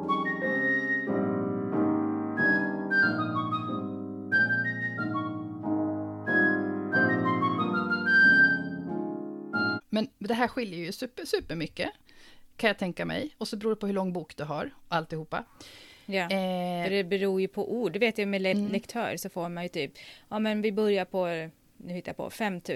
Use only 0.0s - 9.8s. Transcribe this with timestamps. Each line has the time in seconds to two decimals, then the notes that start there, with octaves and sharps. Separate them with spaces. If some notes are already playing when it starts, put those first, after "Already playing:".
Already playing: F2 D#3 G3 C#4 G#4
0.09 C#6
0.25 A#6
0.42 C#3 G#3 C4 G4 C5 A#6
1.07 A#1 G#2 G3 C4 G4
1.72 G#2 D#3 A#3 C#4 G4
2.37 G1 G2 D#3 G3 C#4 G#6
2.91 G6
3.02 A#1 G#2 D#3 F6
3.18 D#6
3.35 C#6
3.51 D#6
3.67 G#2 G3 C4
4.32 A#2 F3 G#3 C4 G6
4.49 G6
4.65 A#6
4.81 A#6
4.97 A#1 G#2 D#3 F6
5.14 C#6
5.63 G#1 G#2 D#3 G#3 D#4
6.27 G#2 D#3 G3 C4 F4 G#6
6.92 A#1 G#2 F3 C4 G4 G6
7.09 A#6
7.25 C6
7.41 C#6
7.58 G2 F3 A#3 D#6
7.73 F6
7.90 F6
8.06 G6
8.22 G1 F2 C#3 F3 G#3
8.87 D#3 G#3 C#4 F4
9.53 A#1 G#2 F3 G#3 C#4 F6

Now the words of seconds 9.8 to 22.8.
Men det här skiljer ju super, super mycket, kan jag tänka mig. Och så beror det på hur lång bok du har, alltihopa. ja. Eh, För det beror ju på ord. Det vet jag med le- Mm. lektör så får man ju typ, ja men vi börjar på, nu hittar jag på, 5